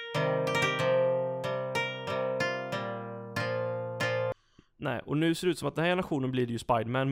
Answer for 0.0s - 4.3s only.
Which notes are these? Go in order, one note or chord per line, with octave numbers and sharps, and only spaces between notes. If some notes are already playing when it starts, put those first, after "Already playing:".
Already playing: A#4
C3 D#3 G3
G4
A#4
G4
C3 F3
C3 G3
A#4
C3 G3
F4
A#2 G3
A#2 F3 F4
A#2 F3 F4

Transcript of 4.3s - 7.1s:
Nej, och nu ser det ut som att den här generationen blir det ju Spiderman,